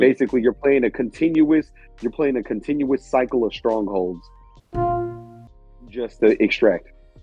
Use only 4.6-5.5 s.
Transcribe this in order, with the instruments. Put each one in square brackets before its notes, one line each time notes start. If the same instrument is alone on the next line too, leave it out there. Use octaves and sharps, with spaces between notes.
[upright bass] A#2 [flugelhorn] F4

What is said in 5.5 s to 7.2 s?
just to extract,